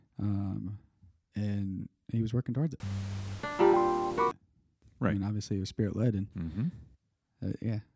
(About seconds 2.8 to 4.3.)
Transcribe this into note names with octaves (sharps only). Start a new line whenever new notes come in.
G2
D4
A#2 G3 C4 G4 A5 A#5
G5 C6
F#4 A#4 B5 D6